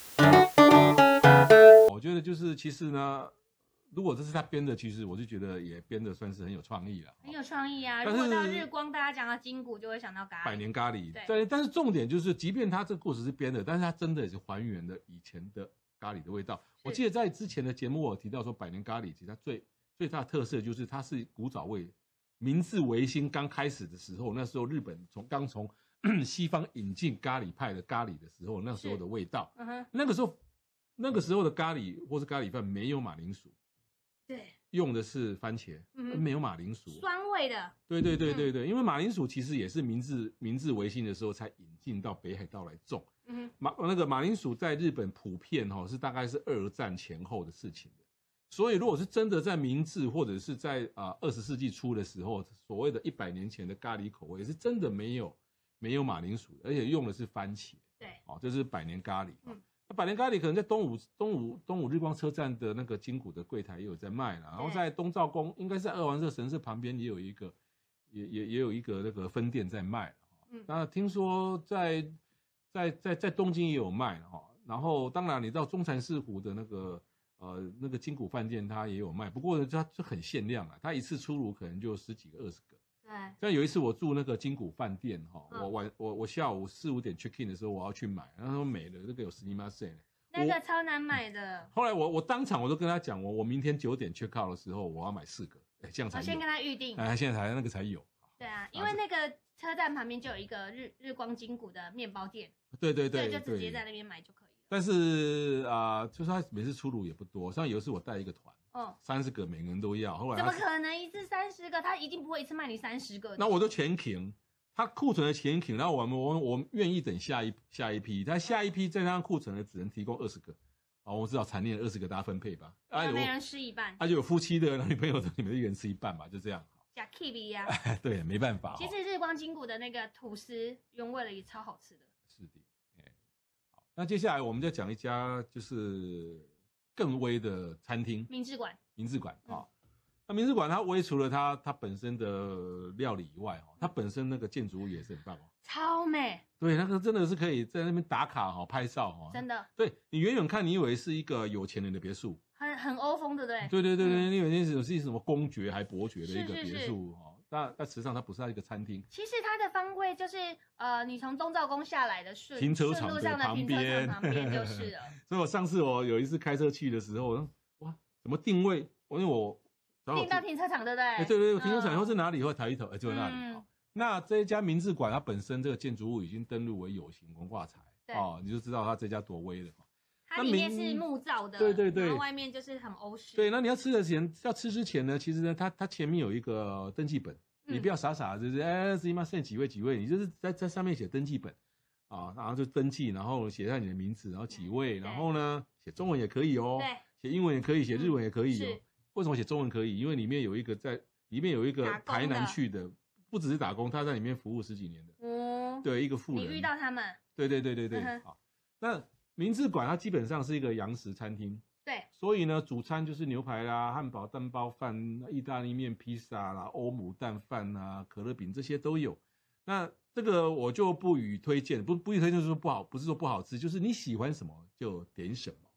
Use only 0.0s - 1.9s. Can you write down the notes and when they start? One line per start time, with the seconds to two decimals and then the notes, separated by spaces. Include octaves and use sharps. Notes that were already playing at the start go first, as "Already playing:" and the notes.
0.19 F#2 D3 D4
0.33 F#4
0.58 D4
0.71 F#2 D3 D4
0.98 C#4
1.23 E2 C#3 B3
1.50 A3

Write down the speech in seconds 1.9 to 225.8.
我觉得就是其实呢，如果这是他编的，其实我就觉得也编的算是很有创意了。很有创意啊！如果到日光，大家讲到筋骨，就会想到咖喱。百年咖喱，对。但是重点就是，即便他这个故事是编的，但是他真的也是还原了以前的。咖喱的味道，我记得在之前的节目我有提到说，百年咖喱其实它最最大的特色就是它是古早味。明治维新刚开始的时候，那时候日本从刚从西方引进咖喱派的咖喱的时候，那时候的味道，那个时候那个时候的咖喱或是咖喱饭没有马铃薯，对，用的是番茄，嗯，没有马铃薯，酸味的，对对对对对，因为马铃薯其实也是明治明治维新的时候才引进到北海道来种。嗯，马那个马铃薯在日本普遍哈是大概是二战前后的事情的，所以如果是真的在明治或者是在啊二十世纪初的时候，所谓的一百年前的咖喱口味是真的没有没有马铃薯，而且用的是番茄。对，哦，这是百年咖喱。嗯，那百年咖喱可能在东武东武东武日光车站的那个金谷的柜台也有在卖了，然后在东照宫应该是在二王社神社旁边也有一个也也也有一个那个分店在卖。嗯，那听说在。在在在东京也有卖哈，然后当然你到中禅寺湖的那个呃那个金谷饭店，它也有卖，不过它就很限量啊，它一次出炉可能就十几个、二十个。对。像有一次我住那个金谷饭店哈，我晚我我下午四五点 check in 的时候，我要去买，然后说没了，这个有すみません。那个超难买的。后来我我当场我都跟他讲，我我明天九点 check out 的时候，我要买四个，哎，这样才。我先跟他预定。哎，现在才那个才有。对啊，因为那个车站旁边就有一个日日光金谷的面包店。对对对，就直接在那边买就可以了。但是啊、呃，就是他每次出炉也不多，像有一次我带一个团，哦，三十个每个人都要，后来怎么可能一次三十个？他一定不会一次卖你三十个。那我都全停，他库存的前景，然后我们我们我们愿意等下一下一批，他下一批在它库存的只能提供二十个，啊，我至少产量二十个大家分配吧，啊，每人吃一半，啊，就有夫妻的男女朋友的，你们一人吃一半吧，就这样。假 K B 呀，对，没办法。其实日光金谷的那个吐司原味的也超好吃的。是的，哎，好，那接下来我们再讲一家就是更威的餐厅，明治馆。明治馆啊。那明治馆它威除了它它本身的料理以外哦，它本身那个建筑物也是很棒哦，超美。对，那个真的是可以在那边打卡哈、拍照哈。真的。对，你远远看，你以为是一个有钱人的别墅，很很欧风对不，对。对对对对，你以为那是是什么公爵还伯爵的一个别墅哈？但但实际上它不是它一个餐厅。其实它的方位就是呃，你从宗灶宫下来的顺停车场路上的旁边旁边就是 了。所以我上次我有一次开车去的时候，哇，怎么定位？我因为我。定到停车场对不对？哎，对对，停车场以后是哪里？会抬一头，哎，就在那里。好，那这一家明治馆，它本身这个建筑物已经登录为有形文化财，哦，你就知道它这家多威了。它里面是木造的，对对对，然后外面就是很欧式。对，那你要吃的前，要吃之前呢，其实呢，它它前面有一个登记本，你不要傻傻的，就是哎，什么现在几位几位，你就是在在上面写登记本，啊，然后就登记，然后写上你的名字，然后几位，然后呢，写中文也可以哦，写英文也可以，写日文也可以哦。为什么写中文可以？因为里面有一个在里面有一个台南去的，不只是打工，他在里面服务十几年的。嗯，对，一个富人。你遇到他们？对对对对对。好，那明治馆它基本上是一个洋食餐厅。对。所以呢，主餐就是牛排啦、汉堡、蛋包饭、意大利面、披萨啦、欧姆蛋饭啊、可乐饼这些都有。那这个我就不予推荐，不不予推荐就是说不好，不是说不好吃，就是你喜欢什么就点什么。